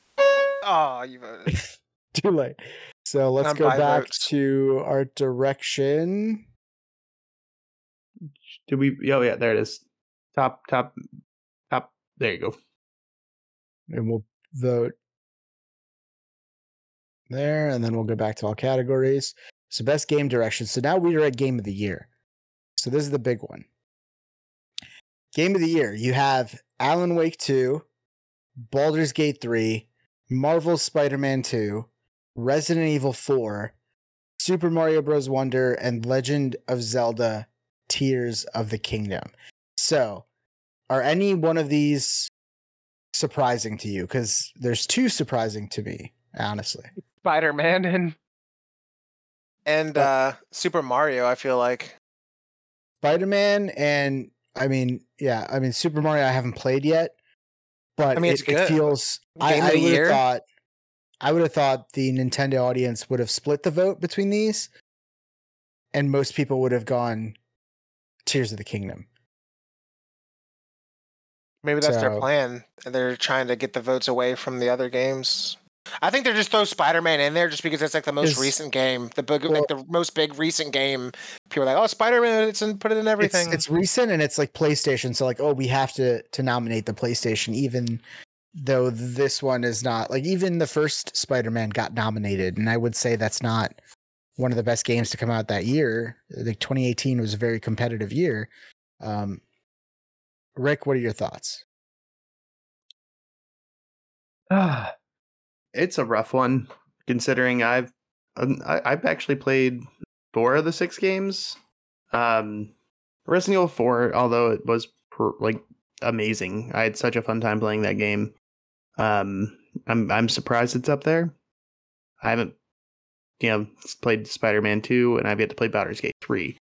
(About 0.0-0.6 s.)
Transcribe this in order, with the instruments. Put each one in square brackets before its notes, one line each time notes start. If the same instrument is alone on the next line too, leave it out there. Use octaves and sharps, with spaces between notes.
[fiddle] C#5